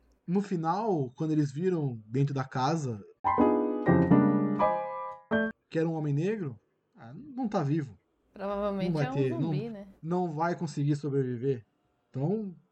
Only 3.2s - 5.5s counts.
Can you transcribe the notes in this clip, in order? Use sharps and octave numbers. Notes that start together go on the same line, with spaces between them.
G5 A5 B5 C6
B3 D4 D#4 F4 G#4
F2 C#3 E3 G4 C5 A#6
C#3 G3 G#3 A#3 D4
C5 D#5 G#5 B5 D6
A3 D5 G6